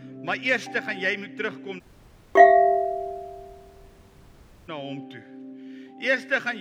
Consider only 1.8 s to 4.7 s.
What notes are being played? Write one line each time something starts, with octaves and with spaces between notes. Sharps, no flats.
G4 E5 F5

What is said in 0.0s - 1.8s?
Maar eers gaan jy moet terugkom